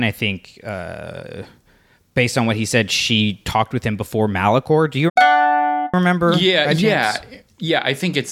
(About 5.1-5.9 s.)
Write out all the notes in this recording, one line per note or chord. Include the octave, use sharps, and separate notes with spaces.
D4 F#5